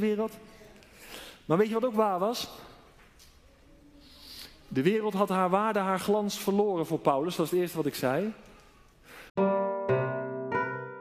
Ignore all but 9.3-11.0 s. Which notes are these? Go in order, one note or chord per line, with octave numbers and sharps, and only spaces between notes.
G3 A#3
C3 C5 E5
A#4 B4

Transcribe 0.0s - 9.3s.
wereld. Maar weet je wat ook waar was? De wereld had haar waarde, haar glans verloren voor Paulus. Dat is het eerste wat ik zei.